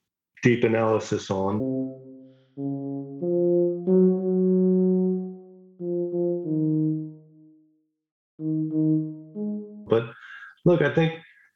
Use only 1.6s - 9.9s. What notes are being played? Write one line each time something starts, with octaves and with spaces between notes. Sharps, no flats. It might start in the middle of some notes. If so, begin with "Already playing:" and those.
Already playing: C3
C#3
F3
F#3
F#3
F3
F3
D#3
D#3
D#3
G#3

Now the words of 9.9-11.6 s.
But look i think